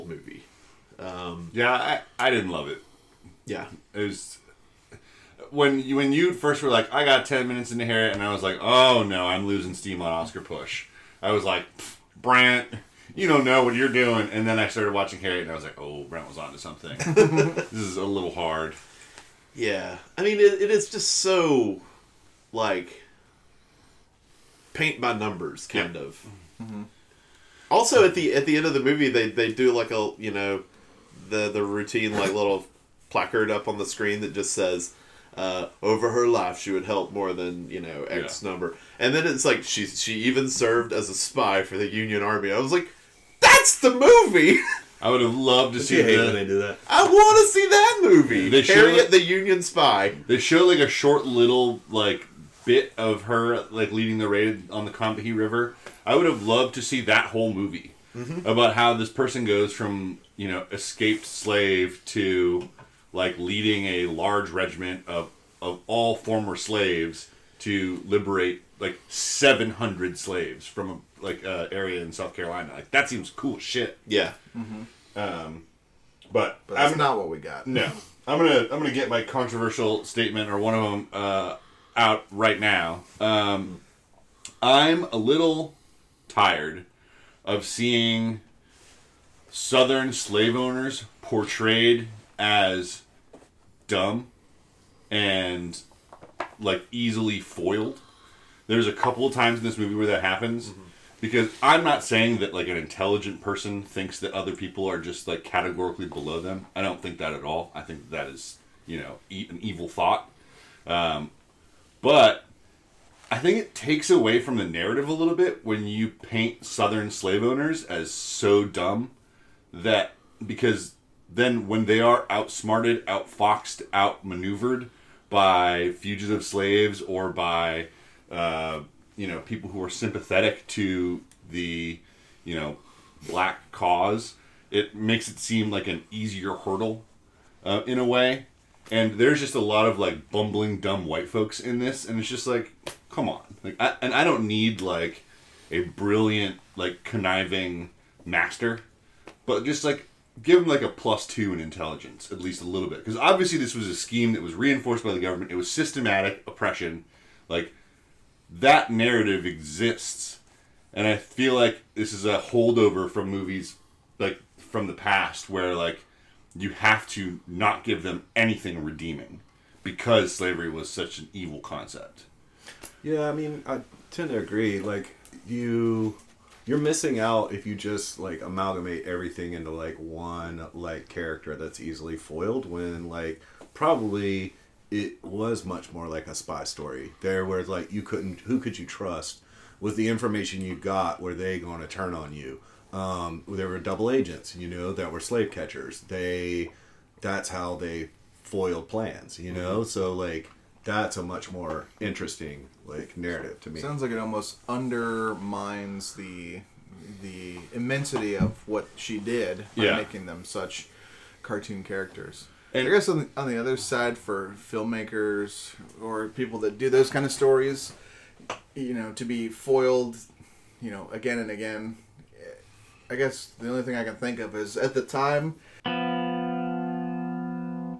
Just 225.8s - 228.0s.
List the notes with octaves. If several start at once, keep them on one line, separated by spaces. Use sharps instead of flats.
F3 B3